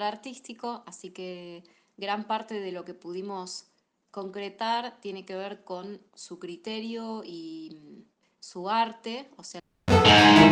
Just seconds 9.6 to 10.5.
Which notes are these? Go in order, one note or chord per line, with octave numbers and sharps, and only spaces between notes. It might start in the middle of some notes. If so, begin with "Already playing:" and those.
F#2 B3 A4
G#2
G#5
D#3 E4